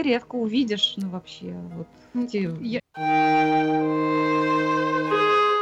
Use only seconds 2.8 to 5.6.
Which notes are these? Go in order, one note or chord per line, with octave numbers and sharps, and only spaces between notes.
D#3 G5
C5
G#4